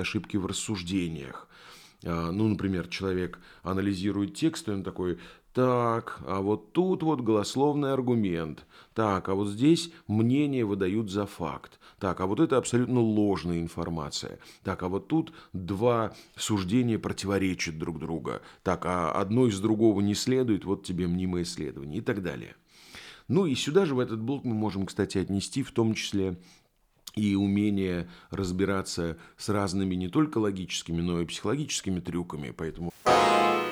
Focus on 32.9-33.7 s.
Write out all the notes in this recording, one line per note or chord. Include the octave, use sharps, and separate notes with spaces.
B2 F3 G#3 A#3 D#4 F4 A4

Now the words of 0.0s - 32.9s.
ошибки в рассуждениях. А, ну, например, человек анализирует текст, и он такой, так, а вот тут вот голословный аргумент. Так, а вот здесь мнение выдают за факт. Так, а вот это абсолютно ложная информация. Так, а вот тут два суждения противоречат друг другу. Так, а одно из другого не следует, вот тебе мнимое исследование и так далее. Ну и сюда же в этот блок мы можем, кстати, отнести в том числе и умение разбираться с разными не только логическими, но и психологическими трюками. Поэтому